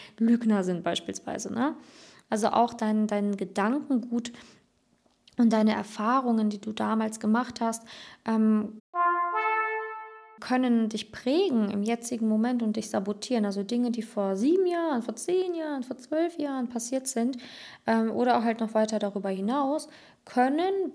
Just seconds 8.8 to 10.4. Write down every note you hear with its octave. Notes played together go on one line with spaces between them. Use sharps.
F4
A4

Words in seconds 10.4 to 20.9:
können dich prägen im jetzigen Moment und dich sabotieren. Also Dinge, die vor sieben Jahren, vor zehn Jahren, vor zwölf Jahren passiert sind ähm, oder auch halt noch weiter darüber hinaus, können